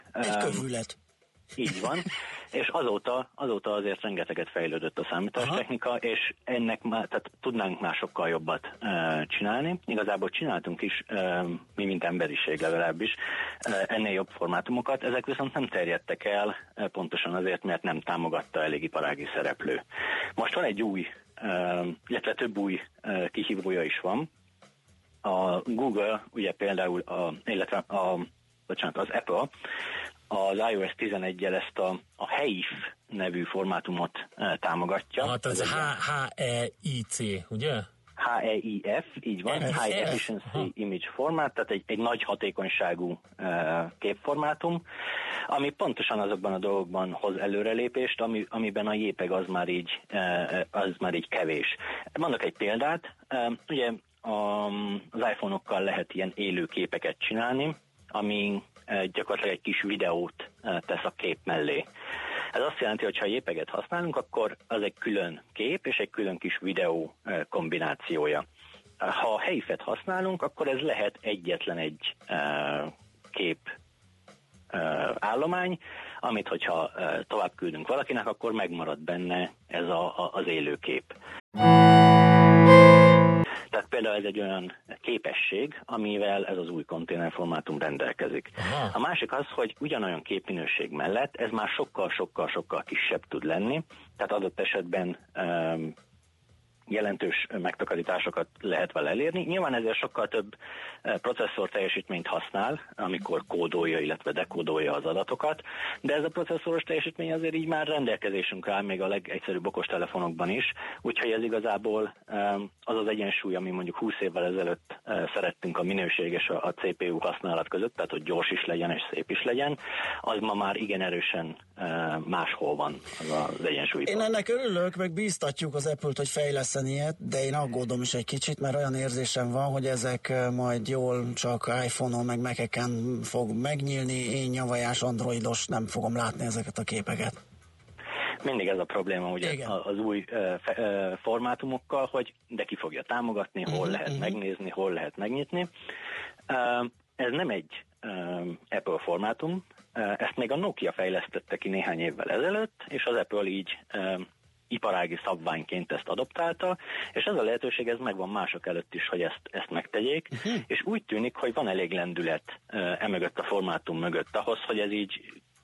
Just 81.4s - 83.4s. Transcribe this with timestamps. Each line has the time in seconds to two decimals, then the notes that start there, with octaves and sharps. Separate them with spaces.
81.58 A2 E3 F#5
82.67 C5